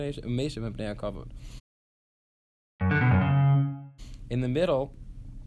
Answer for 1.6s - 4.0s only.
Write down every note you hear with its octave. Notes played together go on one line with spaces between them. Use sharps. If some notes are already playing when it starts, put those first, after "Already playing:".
F#2
D3
B2
F#2
C#3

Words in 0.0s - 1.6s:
meisha hakavod.